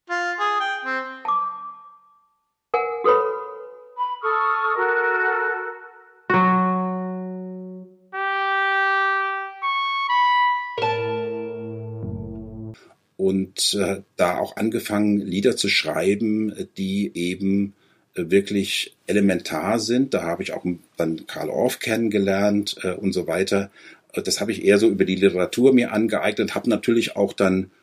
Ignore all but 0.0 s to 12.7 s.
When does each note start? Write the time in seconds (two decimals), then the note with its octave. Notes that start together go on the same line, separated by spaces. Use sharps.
0.10 F4
0.40 G#4
0.60 G5
0.85 C4
1.25 A5 D6
2.74 A#4 F#5 G#5
3.04 F#4 A4 B4 C#5 B5
3.97 B5
4.22 A4 C#6 D#6 F6
4.76 F#4 A4 A#4
6.30 F#3 F#4
8.15 G4
9.63 C#6
10.09 B5
10.78 A2 A#4 A5
12.03 F#1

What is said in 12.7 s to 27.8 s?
und äh, da auch angefangen, Lieder zu schreiben, die eben äh, wirklich elementar sind. Da habe ich auch dann Karl Orff kennengelernt äh, und so weiter. Äh, das habe ich eher so über die Literatur mir angeeignet, habe natürlich auch dann